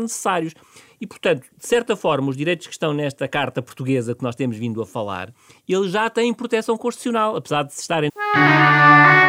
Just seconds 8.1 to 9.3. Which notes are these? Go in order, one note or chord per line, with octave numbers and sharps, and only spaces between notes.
G#4
D3 F#4
D#4
D4
D4
F#4